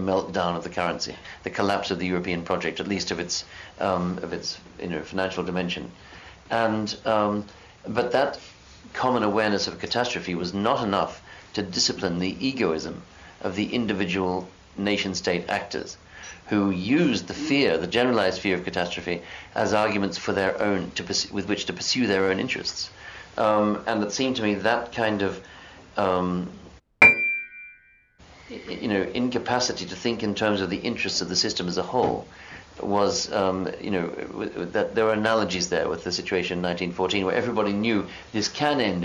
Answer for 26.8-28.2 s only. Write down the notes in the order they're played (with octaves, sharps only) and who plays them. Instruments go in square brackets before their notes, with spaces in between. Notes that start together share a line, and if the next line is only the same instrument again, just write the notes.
[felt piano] D7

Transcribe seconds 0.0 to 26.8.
meltdown of the currency, the collapse of the European project, at least of its um, of its you know financial dimension. And um, but that common awareness of catastrophe was not enough to discipline the egoism of the individual nation state actors who used the fear, the generalized fear of catastrophe, as arguments for their own, with which to pursue their own interests. Um, and it seemed to me that kind of, um,